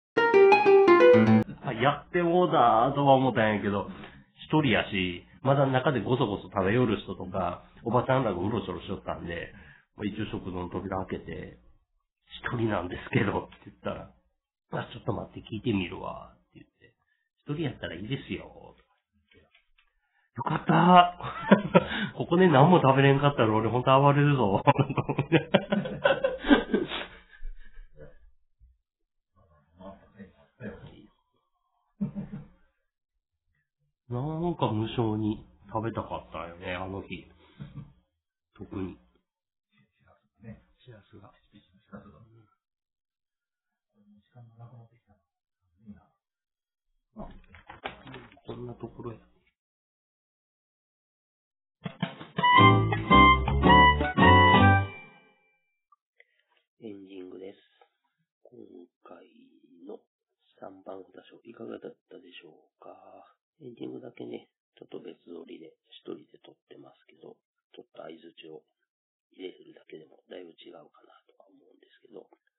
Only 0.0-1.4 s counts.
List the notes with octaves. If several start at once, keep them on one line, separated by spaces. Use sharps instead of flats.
A#4
G4
G#5
G4
F4
B4
A2
A2